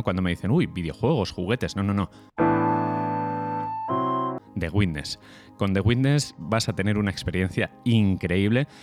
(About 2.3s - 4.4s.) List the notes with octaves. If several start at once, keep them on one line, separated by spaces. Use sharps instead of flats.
A2 E3 B3 D4 A5
C3 F#3 C4 E4 C6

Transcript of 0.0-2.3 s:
Cuando me dicen, uy, videojuegos, juguetes, no, no, no,